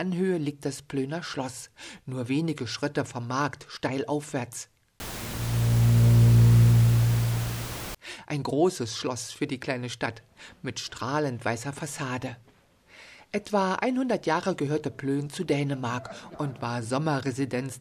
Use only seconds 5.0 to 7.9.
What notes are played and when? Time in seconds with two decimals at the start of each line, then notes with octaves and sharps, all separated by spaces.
5.15 A#1 A#2